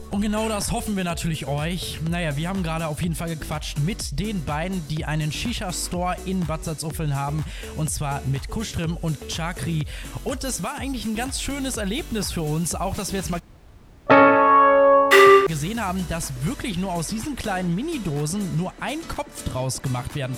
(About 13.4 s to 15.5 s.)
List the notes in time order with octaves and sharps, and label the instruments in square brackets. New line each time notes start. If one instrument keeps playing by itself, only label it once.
[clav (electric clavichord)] C#4 A4 D#5 [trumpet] C#5
[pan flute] G4